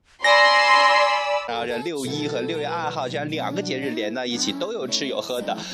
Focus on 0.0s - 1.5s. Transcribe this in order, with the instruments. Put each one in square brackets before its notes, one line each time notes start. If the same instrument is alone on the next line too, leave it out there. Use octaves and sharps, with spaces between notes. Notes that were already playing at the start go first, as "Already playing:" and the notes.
[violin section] D5 B5 E6 [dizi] G#5 [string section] C6 [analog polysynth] A#6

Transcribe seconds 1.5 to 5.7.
然后这六一和六月二号这样两个节日连到一起，都有吃有喝的。